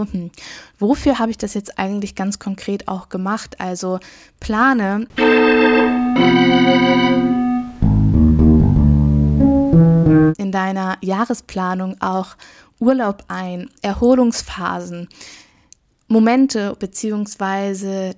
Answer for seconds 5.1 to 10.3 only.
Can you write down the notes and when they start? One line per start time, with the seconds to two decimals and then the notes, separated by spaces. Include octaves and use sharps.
5.18 B3 D#4 A4 C5 A5
6.16 C3 F3 C4 C5 F#5 B5
7.82 G#1
8.14 D#2
8.39 D#2
8.60 G1
8.76 D2
9.40 C#4
9.73 E3
10.06 D#3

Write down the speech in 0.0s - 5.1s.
hm, wofür habe ich das jetzt eigentlich ganz konkret auch gemacht? Also plane